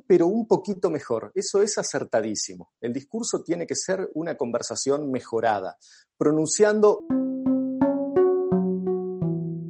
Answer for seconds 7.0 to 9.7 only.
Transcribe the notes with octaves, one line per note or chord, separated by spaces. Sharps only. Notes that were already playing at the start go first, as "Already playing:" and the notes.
Already playing: E4
C4
C4
C#4
F#4
F#3
F#4
E3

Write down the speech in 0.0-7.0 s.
pero un poquito mejor. Eso es acertadísimo. El discurso tiene que ser una conversación mejorada, pronunciando